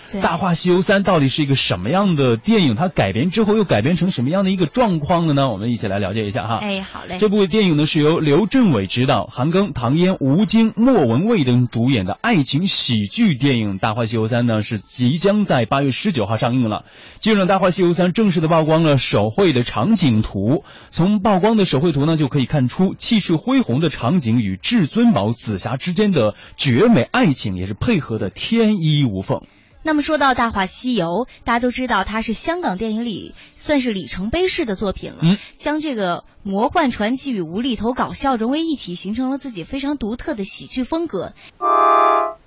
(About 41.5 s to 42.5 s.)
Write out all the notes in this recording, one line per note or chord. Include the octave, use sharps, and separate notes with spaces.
D#4 F4 G4 G#4 E5 D6